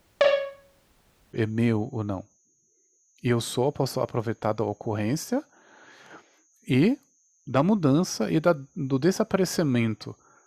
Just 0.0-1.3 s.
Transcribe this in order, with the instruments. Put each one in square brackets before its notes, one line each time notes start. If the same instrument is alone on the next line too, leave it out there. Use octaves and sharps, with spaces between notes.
[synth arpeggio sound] C#5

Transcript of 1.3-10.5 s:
é meu ou não. Eu só posso aproveitar da ocorrência e da mudança e da, do desaparecimento